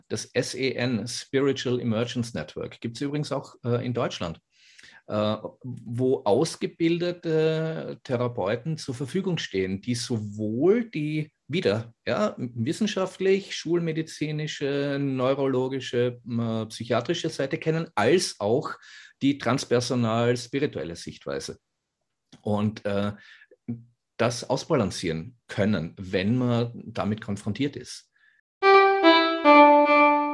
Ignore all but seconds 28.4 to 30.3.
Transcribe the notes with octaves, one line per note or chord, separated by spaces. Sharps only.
G4
E4
D4
D4